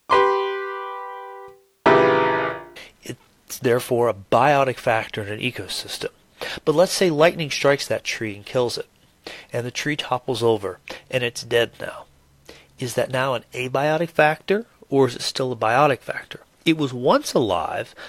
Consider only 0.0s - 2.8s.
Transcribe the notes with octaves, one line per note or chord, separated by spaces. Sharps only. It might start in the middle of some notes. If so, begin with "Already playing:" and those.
G4 B4 C6 D6
A#1 C#3 E3 G4 B4 E5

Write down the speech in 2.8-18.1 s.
It's therefore a biotic factor in an ecosystem. But let's say lightning strikes that tree and kills it, and the tree topples over, and it's dead now. Is that now an abiotic factor, or is it still a biotic factor? It was once alive,